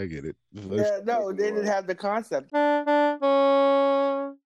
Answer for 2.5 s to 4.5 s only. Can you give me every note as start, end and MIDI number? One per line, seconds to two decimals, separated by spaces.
2.54 2.79 62
2.87 3.11 62
3.22 4.29 61